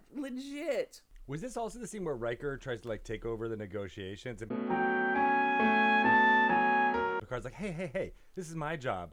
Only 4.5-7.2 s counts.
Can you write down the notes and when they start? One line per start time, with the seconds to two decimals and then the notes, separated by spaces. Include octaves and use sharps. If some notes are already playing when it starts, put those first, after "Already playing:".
Already playing: B2 A3 C#4
4.70 F#3 G5
5.15 C#4 G#5
5.60 A3
6.04 B2 A5
6.49 F#3 G#5
6.94 A#4